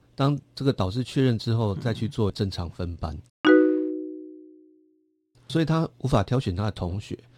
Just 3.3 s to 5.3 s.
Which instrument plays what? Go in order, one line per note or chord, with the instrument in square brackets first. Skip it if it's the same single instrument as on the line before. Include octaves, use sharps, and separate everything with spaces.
[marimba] D#4 F#4 B4